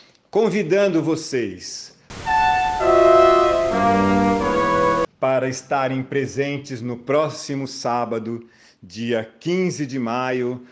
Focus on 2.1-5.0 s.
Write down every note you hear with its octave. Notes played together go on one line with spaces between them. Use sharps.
F#5 A5
F4 F#4 C5 D#5 E5
G2 A#3
G#2 E3 B3 B4 C#5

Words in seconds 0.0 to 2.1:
convidando vocês